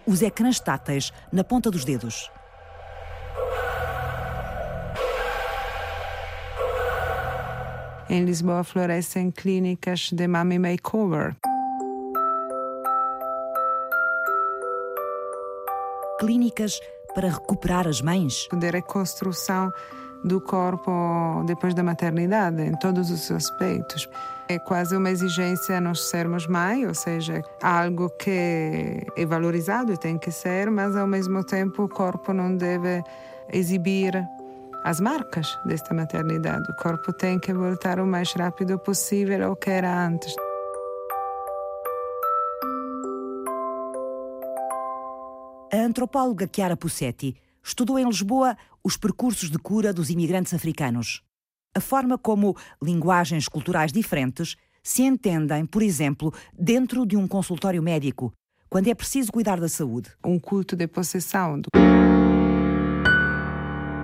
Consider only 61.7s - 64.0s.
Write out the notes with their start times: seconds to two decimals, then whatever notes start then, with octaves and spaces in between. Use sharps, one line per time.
61.74 D2 D3 F#3 A#3
63.05 F#6